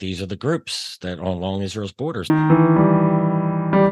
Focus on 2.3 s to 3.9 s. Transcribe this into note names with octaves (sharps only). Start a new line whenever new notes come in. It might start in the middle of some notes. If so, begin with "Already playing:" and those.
Already playing: D#3
E3
G3
G3